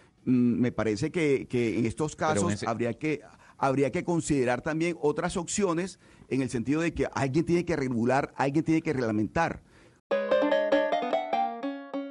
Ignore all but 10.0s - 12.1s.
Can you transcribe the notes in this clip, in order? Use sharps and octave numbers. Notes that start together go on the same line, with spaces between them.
G#3 B4 C#5
C5 D5
D4
C#5 D#5
D4 C#5 D#5
D#5 F5
B3
E5 F#5
A#3 F5 G5
C#4
C#4